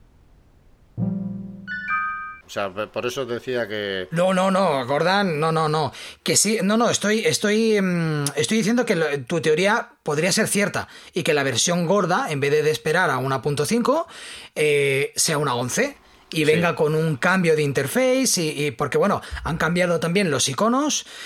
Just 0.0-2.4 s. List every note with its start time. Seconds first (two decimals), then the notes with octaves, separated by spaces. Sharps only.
0.98 A#2 F3 G3
1.68 F#6 A6
1.88 D#6 G6 D7